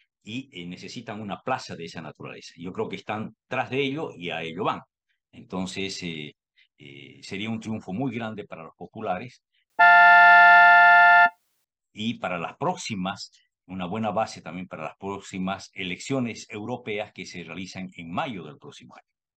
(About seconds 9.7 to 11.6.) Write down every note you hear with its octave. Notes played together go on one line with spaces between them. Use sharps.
F5 A5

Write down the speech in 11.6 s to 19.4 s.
y para las próximas una buena base también para las próximas elecciones europeas que se realizan en mayo del próximo año.